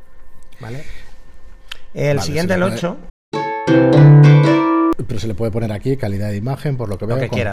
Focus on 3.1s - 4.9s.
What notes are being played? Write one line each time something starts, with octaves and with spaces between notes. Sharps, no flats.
A4 C#5
C3 E3
D3 B4
B4 C5 C#6 D6
E4 A#4 D5 E5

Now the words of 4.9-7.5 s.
Pero se le puede poner aquí calidad de imagen, por lo que Lo veo, que quieras.